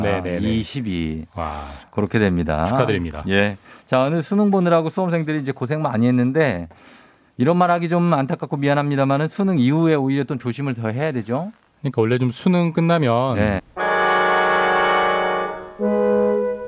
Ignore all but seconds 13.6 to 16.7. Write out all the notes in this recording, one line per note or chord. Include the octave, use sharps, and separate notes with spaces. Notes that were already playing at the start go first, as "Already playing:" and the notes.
D3 D#3 F#3 G#3 F#4 D5
G#3 B4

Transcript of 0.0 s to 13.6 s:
네네네. 22. 와, 그렇게 됩니다. 축하드립니다. 예. 자, 오늘 수능 보느라고 수험생들이 이제 고생 많이 했는데 이런 말 하기 좀 안타깝고 미안합니다만은 수능 이후에 오히려 좀 조심을 더 해야 되죠. 그러니까 원래 좀 수능 끝나면 네.